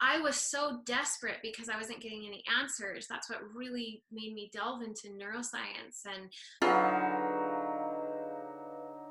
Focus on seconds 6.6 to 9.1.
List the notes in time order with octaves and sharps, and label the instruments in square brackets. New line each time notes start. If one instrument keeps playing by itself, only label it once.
[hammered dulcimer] D3 F#3 D#4 [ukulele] F4 [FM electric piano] G#4 B4 F5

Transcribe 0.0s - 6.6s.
i was so desperate because i wasn't getting any answers. That's what really made me delve into neuroscience and